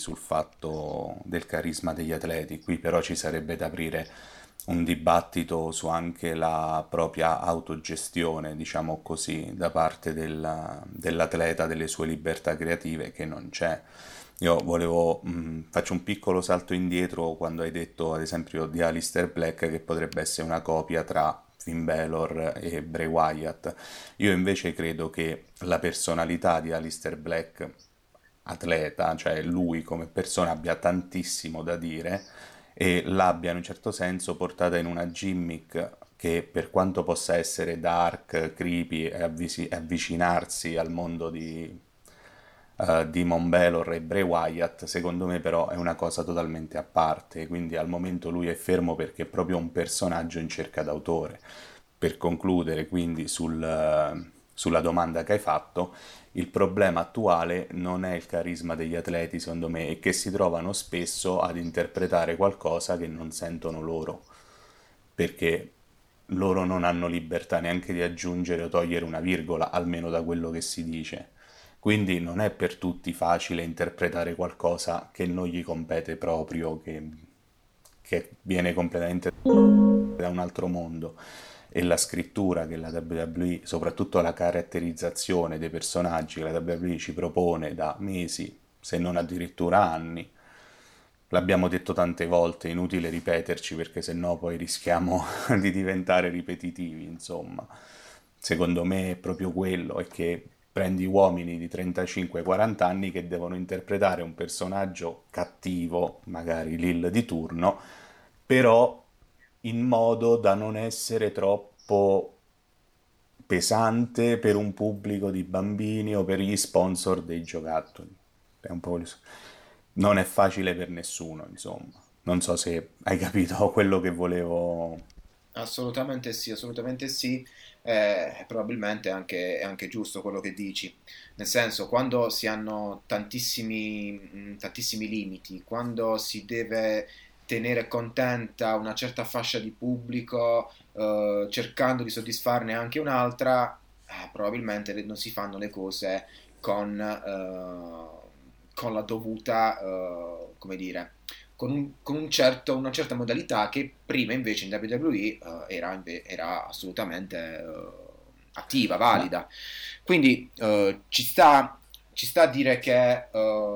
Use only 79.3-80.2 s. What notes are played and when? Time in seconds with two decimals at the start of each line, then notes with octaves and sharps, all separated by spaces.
79.46 C4
79.49 A#4
79.53 G#3
79.57 C#5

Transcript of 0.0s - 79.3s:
sul fatto del carisma degli atleti, qui però ci sarebbe da aprire un dibattito su anche la propria autogestione, diciamo così, da parte della, dell'atleta, delle sue libertà creative, che non c'è. Io volevo, mh, faccio un piccolo salto indietro quando hai detto ad esempio di Alistair Black che potrebbe essere una copia tra Finn Balor e Bray Wyatt. Io invece credo che la personalità di Alistair Black, atleta, cioè lui come persona, abbia tantissimo da dire e l'abbia in un certo senso portata in una gimmick che per quanto possa essere dark, creepy e avvisi- avvicinarsi al mondo di, uh, di Mon Belor e Bray Wyatt, secondo me però è una cosa totalmente a parte, quindi al momento lui è fermo perché è proprio un personaggio in cerca d'autore. Per concludere quindi sul, uh, sulla domanda che hai fatto, il problema attuale non è il carisma degli atleti, secondo me, è che si trovano spesso ad interpretare qualcosa che non sentono loro, perché loro non hanno libertà neanche di aggiungere o togliere una virgola, almeno da quello che si dice. Quindi non è per tutti facile interpretare qualcosa che non gli compete proprio, che, che viene completamente